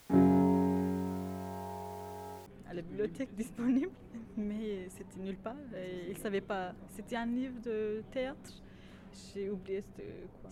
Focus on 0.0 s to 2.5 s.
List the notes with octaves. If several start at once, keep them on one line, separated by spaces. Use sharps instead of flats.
F#2 C#3 F#3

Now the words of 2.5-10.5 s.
à la bibliothèque disponible, mais c'était nulle part. Et ils pas. C'était un livre de théâtre. J'ai oublié c'était quoi.